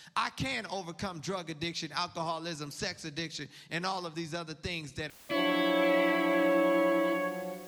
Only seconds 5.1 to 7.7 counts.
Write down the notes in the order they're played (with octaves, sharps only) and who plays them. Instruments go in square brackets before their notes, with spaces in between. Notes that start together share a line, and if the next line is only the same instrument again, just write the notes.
[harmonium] F3 F#3 [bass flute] D4 [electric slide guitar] E4 [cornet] C#5